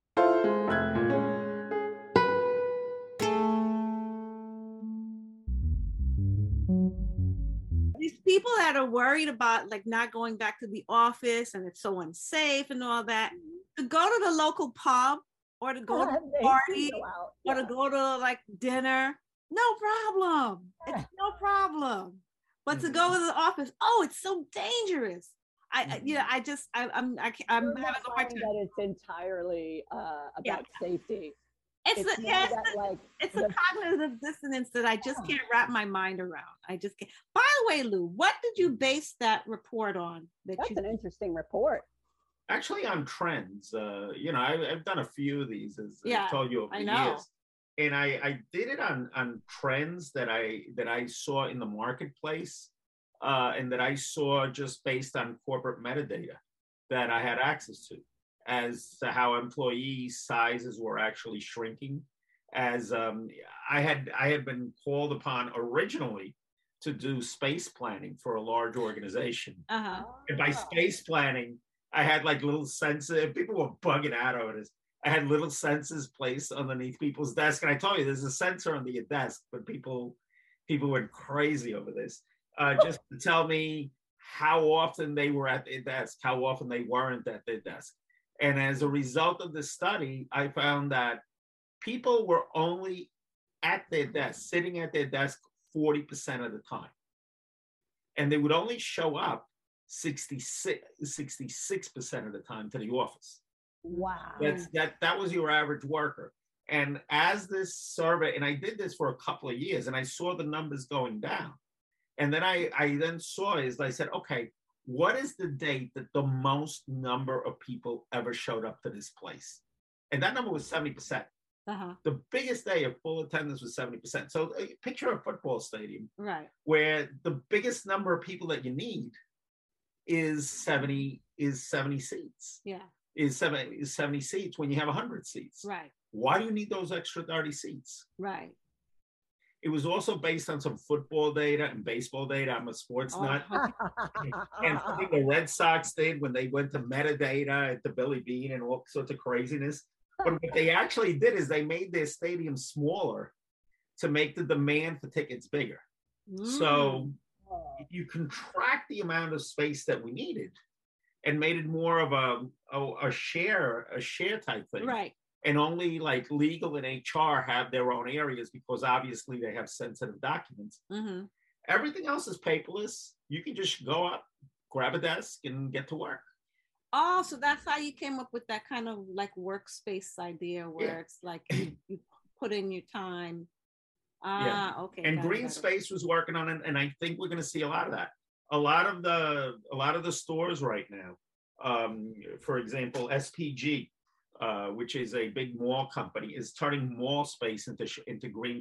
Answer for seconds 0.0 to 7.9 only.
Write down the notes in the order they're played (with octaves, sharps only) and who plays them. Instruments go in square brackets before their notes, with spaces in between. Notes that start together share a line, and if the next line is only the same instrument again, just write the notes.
[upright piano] E4 F4 A4 C5 F5 C6
G#3
F1 E5 F#6 G#6
A#2
G#3 C#4
G#4
[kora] B4
[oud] A3 G#4 A4
[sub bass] B1
D#2
F#1
C2
G2
G#2
C#2
F#3
G#1
F#2
G#1
E2